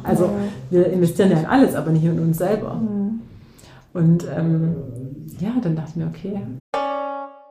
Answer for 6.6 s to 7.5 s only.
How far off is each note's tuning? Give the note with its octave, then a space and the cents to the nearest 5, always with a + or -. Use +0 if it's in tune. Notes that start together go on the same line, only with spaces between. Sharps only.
C#4 +0 D5 +0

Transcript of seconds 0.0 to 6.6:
Also wir investieren ja in alles, aber nicht in uns selber. Und ähm, ja, dann dachte ich mir, okay,